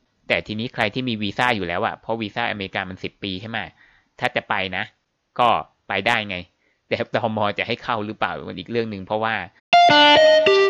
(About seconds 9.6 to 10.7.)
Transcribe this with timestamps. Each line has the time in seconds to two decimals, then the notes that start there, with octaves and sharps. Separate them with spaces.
9.74 F5
9.90 D4
10.17 D#5
10.47 G4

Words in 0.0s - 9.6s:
แต่ทีนี้ใครที่มีวีซ่าอยู่แล้วอะเพราะวีซ่าอเมริกามันสิบปีใช่ไหมถ้าจะไปนะก็ไปได้ไงแต่ตมอจะให้เข้าหรือเปล่ามันอีกเรื่องหนึ่งเพราะว่า